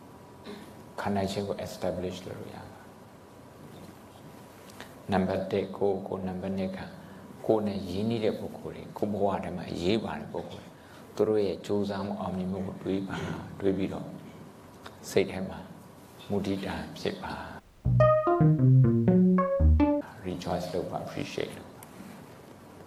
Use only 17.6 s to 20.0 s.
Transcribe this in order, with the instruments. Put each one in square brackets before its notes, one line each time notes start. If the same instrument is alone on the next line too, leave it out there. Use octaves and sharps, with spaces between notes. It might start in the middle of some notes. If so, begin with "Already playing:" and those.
[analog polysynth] B1
D#5
F4
D#3
C3
A#2
F#3
C#5
D#2
D4